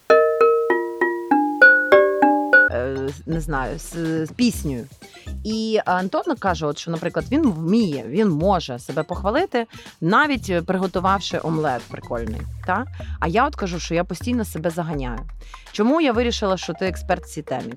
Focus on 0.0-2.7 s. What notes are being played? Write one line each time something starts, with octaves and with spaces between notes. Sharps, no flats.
A#4 D#5
A#4
F4
F4
D4
C5
G4 D5
D4
C5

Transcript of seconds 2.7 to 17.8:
не знаю, з, з піснею. І Антон каже, от, що, наприклад, він вміє, він може себе похвалити, навіть е, приготувавши омлет прикольний. Та? А я от кажу, що я постійно себе заганяю. Чому я вирішила, що ти експерт в цій темі?